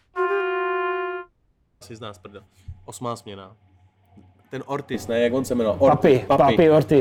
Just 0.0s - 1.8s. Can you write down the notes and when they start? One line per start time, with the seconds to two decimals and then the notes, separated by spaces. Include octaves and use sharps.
0.16 F4 F#4
0.28 G4
0.40 F#4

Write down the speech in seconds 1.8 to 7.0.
si z nás prdel. Osmá směna. ten Ortiz, ne, jak on se jmenoval? Papi, Papi Ortiz.